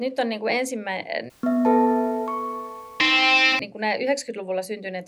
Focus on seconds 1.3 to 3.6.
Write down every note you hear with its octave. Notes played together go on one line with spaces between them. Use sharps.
B3 E5
A4 B4 A5
C#6
C4 D#4